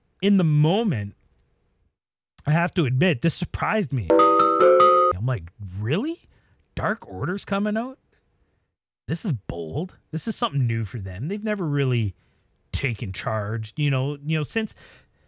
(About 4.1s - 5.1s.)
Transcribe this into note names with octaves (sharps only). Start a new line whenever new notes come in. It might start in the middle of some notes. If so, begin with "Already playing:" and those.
Already playing: E4 G4 B4 D5
D#6
E6
F#4 A4 C5 E6
D#6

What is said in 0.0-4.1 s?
in the moment, I have to admit, this surprised me.